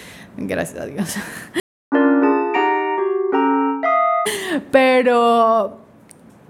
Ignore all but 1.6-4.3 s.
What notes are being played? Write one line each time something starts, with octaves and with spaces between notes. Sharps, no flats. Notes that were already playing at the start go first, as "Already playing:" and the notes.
C#4 D4 F4 A#4 D5
F4 G#4 A5
D#4 G4 F#5 A#5 A#6 D7
F#4 G4
C#4 A4 G5 A#5
E5 F5 D#6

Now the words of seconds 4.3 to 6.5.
Pero,